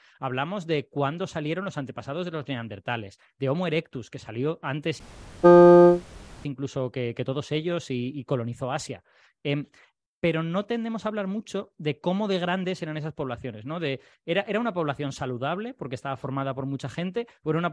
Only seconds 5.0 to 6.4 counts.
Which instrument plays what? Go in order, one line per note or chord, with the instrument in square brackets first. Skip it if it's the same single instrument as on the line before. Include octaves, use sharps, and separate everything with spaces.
[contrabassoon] F3